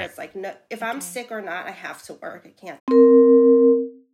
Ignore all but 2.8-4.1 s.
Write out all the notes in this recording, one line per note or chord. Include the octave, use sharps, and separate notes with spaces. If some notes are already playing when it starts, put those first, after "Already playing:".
C4 A#4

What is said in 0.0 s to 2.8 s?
it's like no, if I'm sick or not, I have to work. I can't